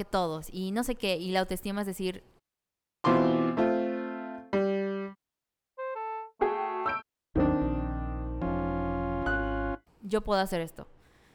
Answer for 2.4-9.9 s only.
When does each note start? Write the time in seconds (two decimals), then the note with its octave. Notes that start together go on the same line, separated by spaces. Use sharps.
3.04 B2 E3 C4 F4 C6 D6
3.57 A3 C4 F4
4.53 G3
5.78 C5
5.95 A4
6.41 A3 F#4 G#4 G5
6.86 E6 G6 D7
7.35 G#1 D#2 D#3 F#3 C4 D4
7.61 A#1
8.42 E1 F3 C#4 F4
9.26 G#1 F#6